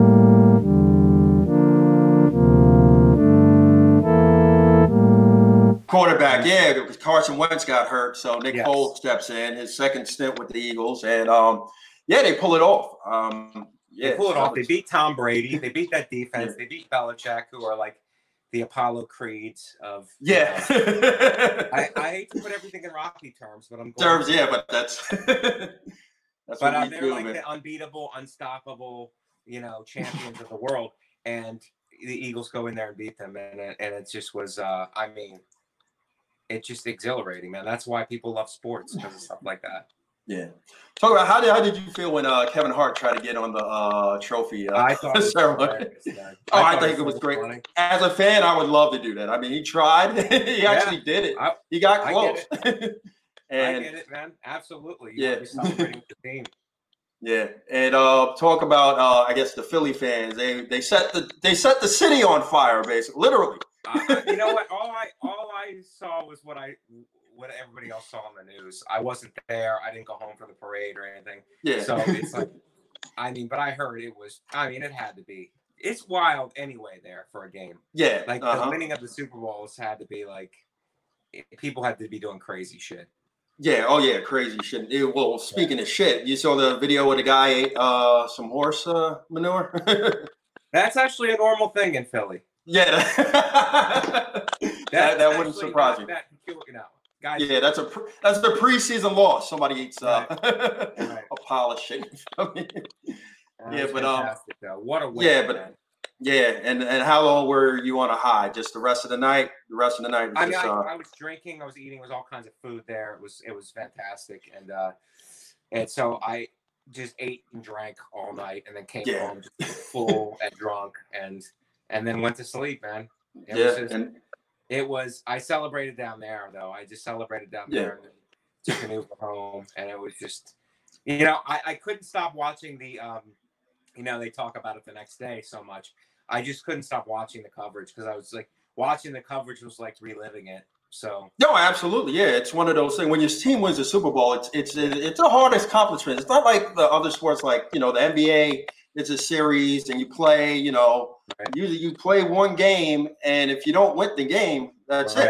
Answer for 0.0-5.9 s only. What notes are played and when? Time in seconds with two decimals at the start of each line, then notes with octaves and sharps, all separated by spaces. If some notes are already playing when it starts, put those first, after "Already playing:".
Already playing: A2 G3 A#3
0.58 E2 D3 G3
1.43 D3 F3 A#3 D4
2.28 D2 C3 F3 A#3
3.13 G2 D3 A3 D4
3.99 E2 E3 A#3 E4 A4
4.84 A2 G3 A#3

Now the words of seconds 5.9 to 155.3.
quarterback. Yeah, because Carson Wentz got hurt, so Nick Yes. Foles steps in his second stint with the Eagles, and um, yeah, they pull it off. Um, yeah, They pull it so off. They beat Tom Brady. They beat that defense. Yeah. They beat Belichick, who are like the Apollo creeds of. you Yeah, know, I, I hate to put everything in Rocky terms, but I'm going. terms. to. Yeah, but that's that's But what uh, they're do, like man. the unbeatable, unstoppable, you know, champions of the world, and the Eagles go in there and beat them, and it, and it just was. Uh, I mean, it's just exhilarating, man. That's why people love sports because of stuff like that. Yeah. Talk about how did how did you feel when uh, Kevin Hart tried to get on the uh, trophy? Uh, I thought. It was ceremony? Oh, I think it was great. funny. As a fan, I would love to do that. I mean, he tried. he actually did it. I- he got I close. get I and get it, man. Absolutely. You Yeah. Yeah, and uh, talk about uh, I guess the Philly fans. They they set the they set the city on fire, basically, literally. Uh, you know what? All I all I saw was what I what everybody else saw on the news. I wasn't there. I didn't go home for the parade or anything. Yeah. So it's like, I mean, but I heard it was. I mean, it had to be. It's wild anyway there for a game. yeah. Like the uh-huh. winning of the Super Bowls had to be like, people had to be doing crazy shit. Yeah. Oh yeah. Crazy shit. Yeah, well, speaking of shit, you saw the video where the guy ate uh, some horse uh, manure. That's actually a normal thing in Philly. yeah. That, that wouldn't surprise not me. That peculiar, no, guys. Yeah, that's a pre- that's the preseason loss. Somebody eats uh, Right. a pile of shit. I mean, That Yeah, but, um, though. what a win, yeah, but- man. Yeah, and and how long were you on a high? Just the rest of the night? The rest of the night was I mean, just I, uh, I was drinking, I was eating, it was all kinds of food there. It was it was fantastic, and uh, and so I just ate and drank all night, and then came Yeah. home just full and drunk, and and then went to sleep, man. It yeah, was just, and It was. I celebrated down there though. I just celebrated down Yeah. there and took an Uber home, and it was just, you know, I, I couldn't stop watching the. um You know, they talk about it the next day so much. I just couldn't stop watching the coverage because I was like watching the coverage was like reliving it. So No, absolutely. Yeah, it's one of those things. When your team wins the Super Bowl, it's it's it's a hardest accomplishment. It's not like the other sports, like you know the NBA. It's a series, and you play. You know, Right. usually you play one game, and if you don't win the game, that's Right.